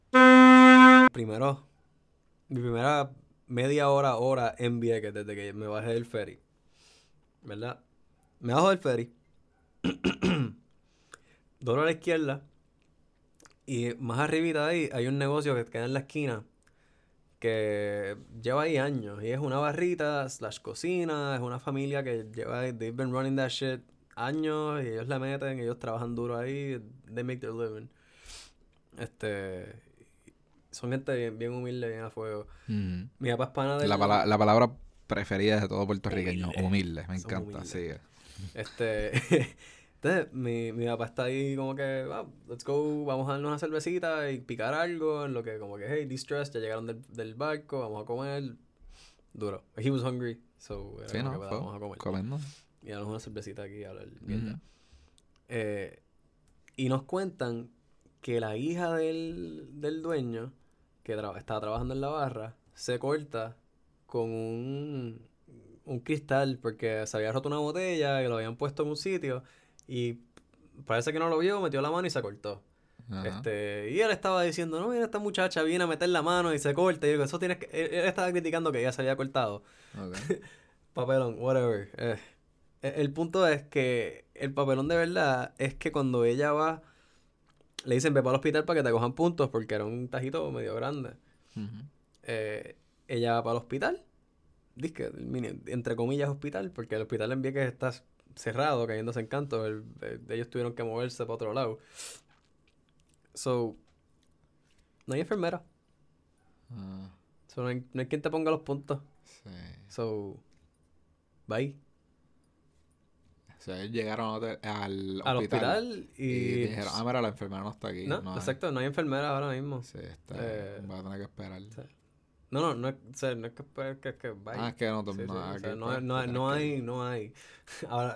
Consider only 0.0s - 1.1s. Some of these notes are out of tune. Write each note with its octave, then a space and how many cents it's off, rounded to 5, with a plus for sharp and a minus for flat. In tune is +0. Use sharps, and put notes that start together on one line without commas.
C4 -35